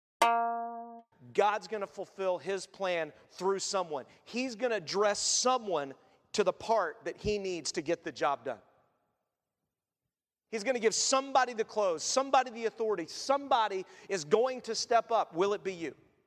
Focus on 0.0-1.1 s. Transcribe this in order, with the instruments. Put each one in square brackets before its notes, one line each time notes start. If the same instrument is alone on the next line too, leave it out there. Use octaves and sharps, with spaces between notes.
[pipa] A#3